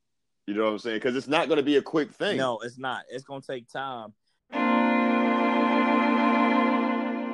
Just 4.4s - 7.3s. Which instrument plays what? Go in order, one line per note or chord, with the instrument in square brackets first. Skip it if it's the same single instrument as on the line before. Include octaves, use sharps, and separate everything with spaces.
[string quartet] A#3 C4 D4 F4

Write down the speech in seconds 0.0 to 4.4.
You know what I'm saying? Because it's not going to be a quick thing. No, it's not. It's gonna take time.